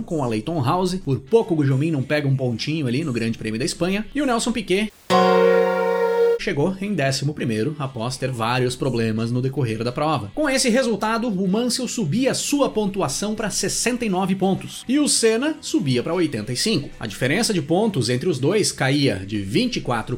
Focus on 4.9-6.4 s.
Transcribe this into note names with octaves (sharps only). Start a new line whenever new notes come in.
F#3 A#4 C5 C#5 F#5